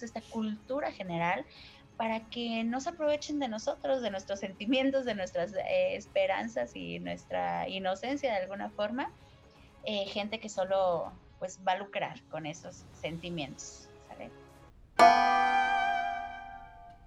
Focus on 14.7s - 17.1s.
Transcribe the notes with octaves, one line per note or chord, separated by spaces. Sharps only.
B3 F5 G5 A5 D6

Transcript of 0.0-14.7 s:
esta cultura general para que no se aprovechen de nosotros, de nuestros sentimientos, de nuestras eh, esperanzas y nuestra inocencia de alguna forma. Eh, gente que solo pues va a lucrar con esos sentimientos.